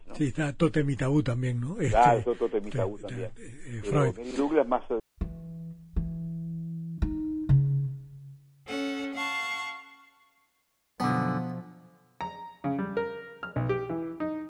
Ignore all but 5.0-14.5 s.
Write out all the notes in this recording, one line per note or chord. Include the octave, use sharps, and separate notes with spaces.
E3
E3
D#4
C#3
C#4 A4 F#5
F5 F#5 A5 C#6
F#2 B2 D3 F3 B3
A#5
C#3
G3
A#4
F6
B1
G4
E3
D#4